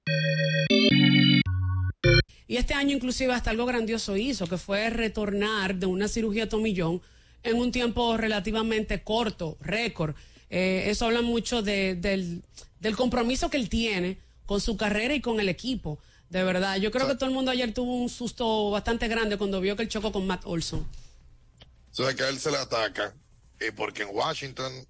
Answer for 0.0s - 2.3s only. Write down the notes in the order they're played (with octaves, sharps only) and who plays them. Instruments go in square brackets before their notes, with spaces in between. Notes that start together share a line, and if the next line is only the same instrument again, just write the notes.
[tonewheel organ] D#3 C#5
A3 C4 G4 D5
C#3 F#3 B3 D4
F#2
F#1 A#2 D3 F4 C5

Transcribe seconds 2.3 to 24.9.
y este año inclusive hasta algo grandioso hizo, que fue retornar de una cirugía tomillón en un tiempo relativamente corto, récord. Eh, eso habla mucho de- del, del compromiso que él tiene con su carrera y con el equipo. De verdad, yo creo que todo el mundo ayer tuvo un susto bastante grande cuando vio que él chocó con Matt Olson. O sea, que a él se le ataca, eh, porque en Washington